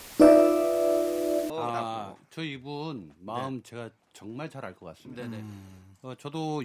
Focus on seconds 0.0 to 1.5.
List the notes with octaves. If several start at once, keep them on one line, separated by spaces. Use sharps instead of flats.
D#4 F4 B4 D5 E5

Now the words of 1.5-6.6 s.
아, 라고. 저 이분 마음 제가 정말 잘알것 같습니다. 네네. 어, 저도